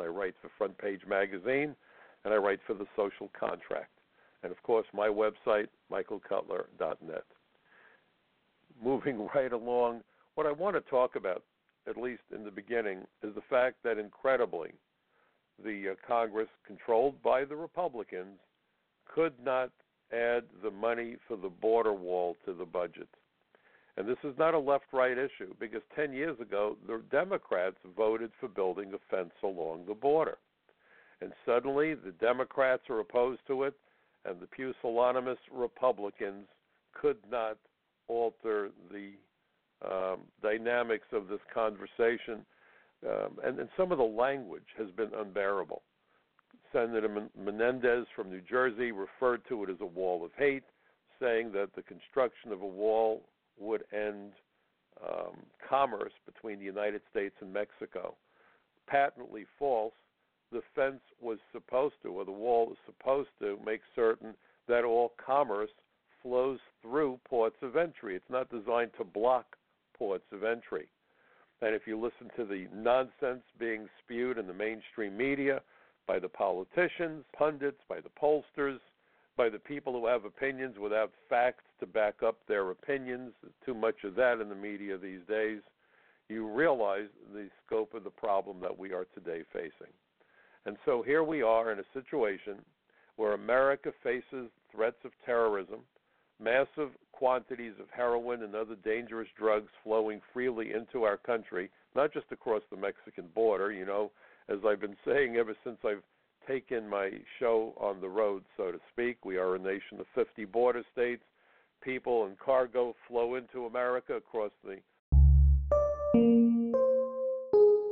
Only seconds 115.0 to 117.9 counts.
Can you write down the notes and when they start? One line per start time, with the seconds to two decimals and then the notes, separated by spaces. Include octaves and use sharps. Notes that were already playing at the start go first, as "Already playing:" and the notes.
115.12 C#2
115.72 D5
116.14 A#3
116.74 C5
117.53 G#4